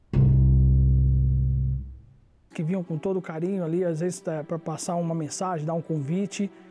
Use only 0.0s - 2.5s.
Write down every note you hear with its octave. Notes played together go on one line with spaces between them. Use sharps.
C2 G#2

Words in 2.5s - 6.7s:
que vinham com todo carinho ali, às vezes é, para passar uma mensagem, dar um convite